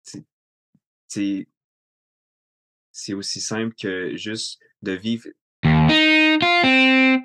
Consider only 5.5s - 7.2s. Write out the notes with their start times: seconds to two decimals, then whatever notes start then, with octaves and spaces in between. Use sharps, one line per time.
5.65 D#2
5.89 D#4
6.42 F4
6.64 C4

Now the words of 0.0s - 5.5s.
C'est c'est aussi simple que juste de vivre